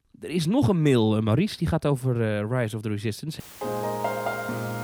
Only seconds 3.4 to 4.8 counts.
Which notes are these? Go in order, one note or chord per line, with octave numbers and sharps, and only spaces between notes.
A#2 G#3 D#4 G#4 C5
A#4 D#5
C5 F5
C5 F5
A#2 G#3 D#4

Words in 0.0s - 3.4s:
Er is nog een mail, eh, Maurice, die gaat over eh, Rise of the Resistance.